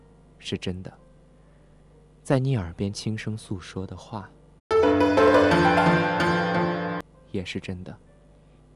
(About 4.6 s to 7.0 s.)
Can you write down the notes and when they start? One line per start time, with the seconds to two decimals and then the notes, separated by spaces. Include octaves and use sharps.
4.71 A4
4.83 G2 B4
5.00 B4
5.17 G2 A4 C5
5.27 C5
5.34 B4 D5
5.51 F3 A5
5.65 G5
5.77 F5 A5
5.86 F3
6.20 F3
6.55 F3